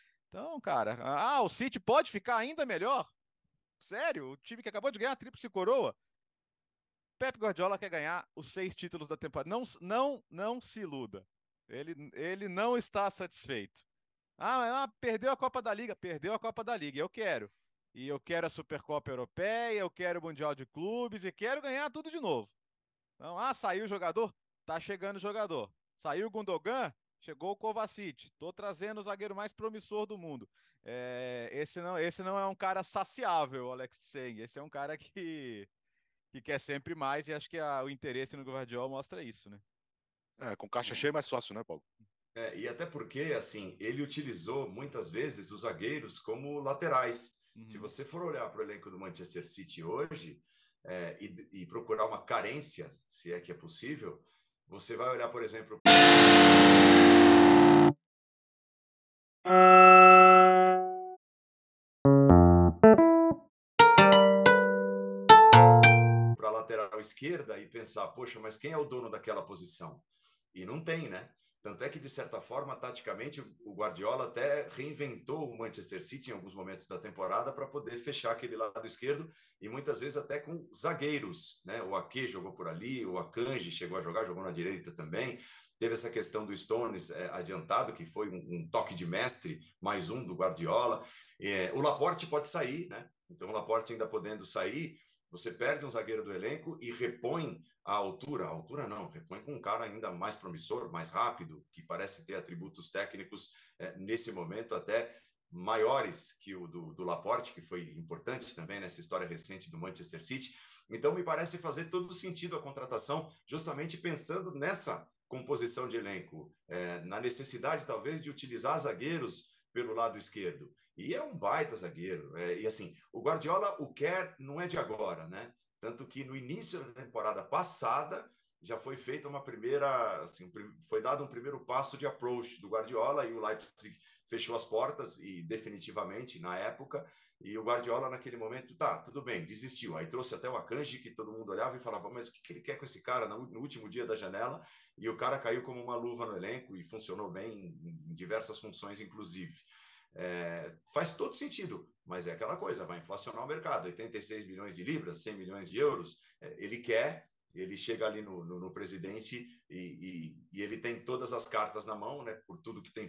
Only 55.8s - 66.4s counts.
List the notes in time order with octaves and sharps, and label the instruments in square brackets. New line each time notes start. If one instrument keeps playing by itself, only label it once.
[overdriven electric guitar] D3 F4
[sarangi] F#3 [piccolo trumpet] E6
[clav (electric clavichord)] C#3
F2
A3
E4
[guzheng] A#4
G3
B5
B4
A4
A#2
G5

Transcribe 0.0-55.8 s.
Então, cara, ah, o City pode ficar ainda melhor? Sério? O time que acabou de ganhar a tríplice coroa? Pep Guardiola quer ganhar os seis títulos da temporada. Não, não, não se iluda. Ele, ele não está satisfeito. Ah, ah, perdeu a Copa da Liga. Perdeu a Copa da Liga. Eu quero e eu quero a Supercopa Europeia, eu quero o Mundial de Clubes e quero ganhar tudo de novo. Então, ah, saiu o jogador? Tá chegando o jogador. Saiu o Gundogan? Chegou o Kovacic. Tô trazendo o zagueiro mais promissor do mundo. É, esse, não, esse não é um cara saciável, Alex Seng. Esse é um cara que, que quer sempre mais e acho que a, o interesse no Guardiola mostra isso, né? É, com caixa cheia é mais fácil, né, Paulo? É, e até porque, assim, ele utilizou muitas vezes os zagueiros como laterais. Uhum. Se você for olhar para o elenco do Manchester City hoje é, e, e, procurar uma carência, se é que é possível, você vai olhar, por exemplo,